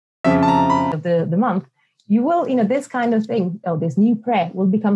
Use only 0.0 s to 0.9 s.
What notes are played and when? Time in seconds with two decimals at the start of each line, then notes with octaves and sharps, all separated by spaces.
0.24 F2 C#3 F3 E5
0.43 A5
0.48 A#5
0.70 B5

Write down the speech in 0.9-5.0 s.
of the the month, you will, you know, this kind of thing, or oh, this new prayer will become